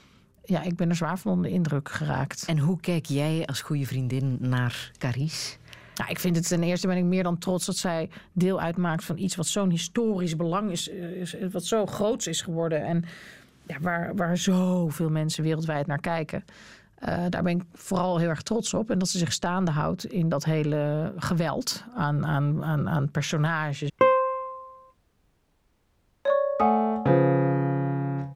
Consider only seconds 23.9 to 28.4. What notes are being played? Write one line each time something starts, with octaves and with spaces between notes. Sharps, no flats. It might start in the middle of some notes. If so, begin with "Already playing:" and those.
C5
C#5 D5 C#6
A3 F#5 G#5 D#6
C#3 F3 B4 C5